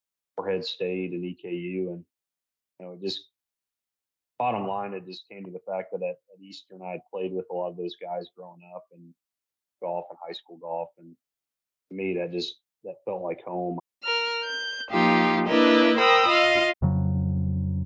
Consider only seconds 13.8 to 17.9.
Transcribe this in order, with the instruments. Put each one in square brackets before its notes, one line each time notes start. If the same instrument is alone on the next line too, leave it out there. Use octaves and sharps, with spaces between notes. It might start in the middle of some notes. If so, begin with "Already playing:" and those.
[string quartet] A#4 F6
G6
F3 A#3 D#4 F4 G4
A#3 D4 E4 A#4 B4 D#5
A#4 C5 G5 B5 D#6 E6
F4 D#5 F5
[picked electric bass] F2 C#3 F#3